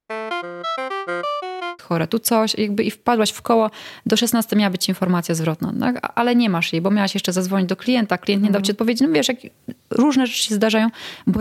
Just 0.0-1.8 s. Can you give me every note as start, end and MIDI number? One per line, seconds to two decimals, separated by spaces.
0.10 0.29 57
0.31 0.40 65
0.43 0.63 53
0.63 0.75 76
0.77 0.85 60
0.90 1.02 67
1.07 1.21 53
1.23 1.40 74
1.42 1.61 66
1.61 1.71 65